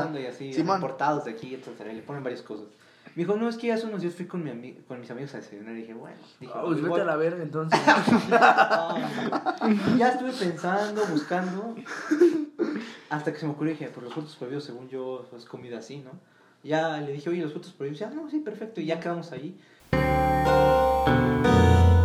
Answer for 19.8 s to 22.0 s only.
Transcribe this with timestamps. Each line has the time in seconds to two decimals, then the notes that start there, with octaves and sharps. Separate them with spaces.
19.93 C#2 D3 F#3 C4 G5
20.45 A#4 C5 F#5
21.07 E2 B2 D3
21.44 F2 A#2 F#3 A3 B3 A#4 F#5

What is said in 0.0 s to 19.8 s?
mundo y así, Simón. importados de aquí, etcétera, le ponen varias cosas. Me dijo, no, es que hace unos días fui con, mi ami- con mis amigos a desayunar y dije, bueno, dije, Ah, pues igual- vete a la verga entonces. ya estuve pensando, buscando, hasta que se me ocurrió, dije, por los frutos prohibidos, según yo, es comida así, ¿no? Ya le dije, oye, los frutos prohibidos, ya, no, sí, perfecto, y ya quedamos ahí.